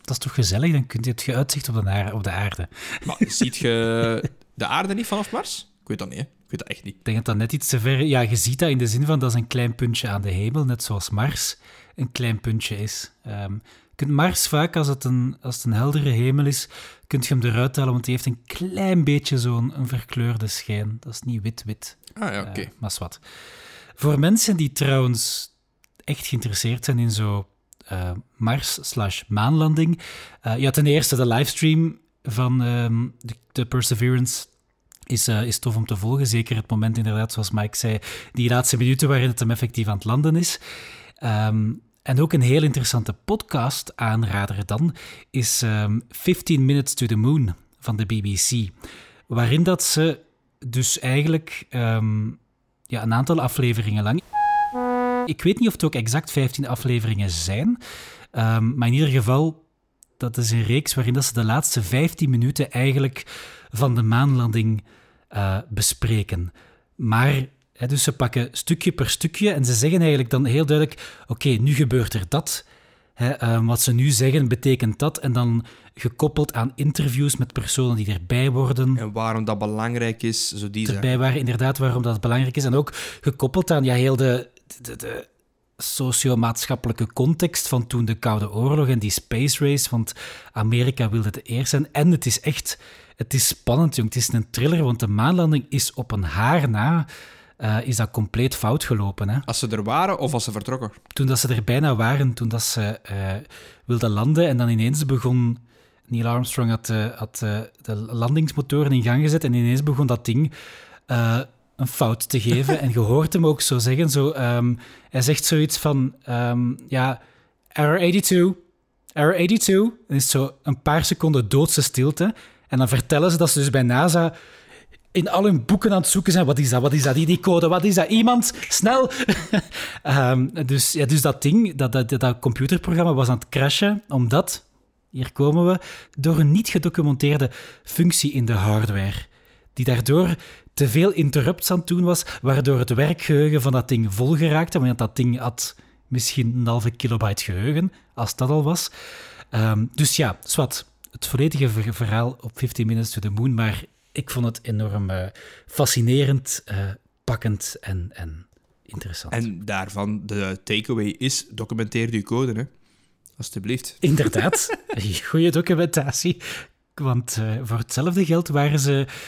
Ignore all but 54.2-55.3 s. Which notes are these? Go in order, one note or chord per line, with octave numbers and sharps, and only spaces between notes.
G#5
B3